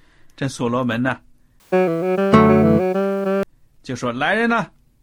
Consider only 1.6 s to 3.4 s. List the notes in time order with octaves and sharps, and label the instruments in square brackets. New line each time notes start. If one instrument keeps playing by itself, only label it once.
[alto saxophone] F#3
E3
F#3
G3
[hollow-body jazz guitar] F#2 D3 A3 [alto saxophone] F#3
[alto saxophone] F#3
E3
F#3
G3
G3